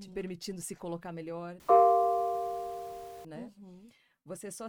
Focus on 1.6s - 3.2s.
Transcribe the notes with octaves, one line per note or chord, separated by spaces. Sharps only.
G4 A#4 F5 C6 D6